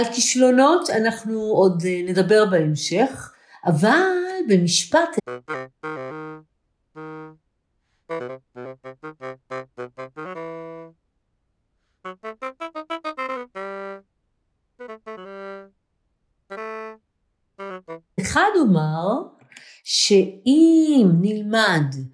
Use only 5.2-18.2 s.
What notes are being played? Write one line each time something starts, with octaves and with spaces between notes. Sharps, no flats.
B2
D#3
C3
D#3
C3
D#3
D#3
E3
B2
C3
B2
C3
C3
D#3
C3
C3
B2
C3
D#3
F#3
E3
F#3
A3
C4
E4
D#4
E4
D#4
C4
C4
B3
G3
B3
A3
A3
F#3
G3
G3
A3
G3
F#3
E3